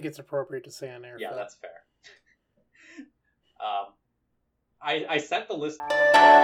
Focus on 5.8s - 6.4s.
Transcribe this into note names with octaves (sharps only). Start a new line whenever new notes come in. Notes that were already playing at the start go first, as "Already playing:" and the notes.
Already playing: D3
D5
F#3 A3 D4 E5